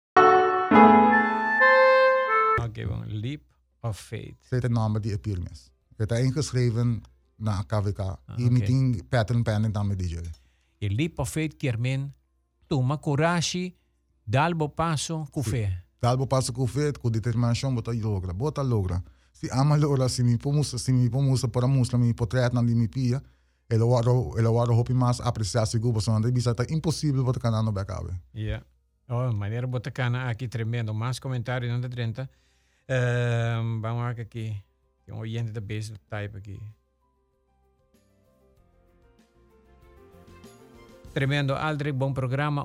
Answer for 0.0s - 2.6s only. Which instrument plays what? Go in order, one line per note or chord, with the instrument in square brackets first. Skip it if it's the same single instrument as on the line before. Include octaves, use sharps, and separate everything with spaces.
[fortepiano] F#4 A4 C#6
A3 B3 G#4
[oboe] A5
C5
A4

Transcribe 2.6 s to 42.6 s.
Ah, ok, bom. Leap of Faith. Dit is de naam die appear mes. Het is ingeschreven na KVK. Ah, E oké. meeting pattern pending dan met DJ. E Leap of Faith quer men toma coragem, dá o passo com fé. Dalbo passo com feito, com determinação, bota logra, bota logra. Se ama logra, se me pomusa, se me pomusa para musla, me potret na mi pia, ele waro, ele waro hopi mas apreciar seguro, so ande bisa tá impossível canal back abe. Ja. Oh, maneira botacana aqui tremendo. Mais comentários não 30. Ehm, vamos lá aqui. Tem um oyente da base type aqui. Tremendo, Aldrich, bom programa.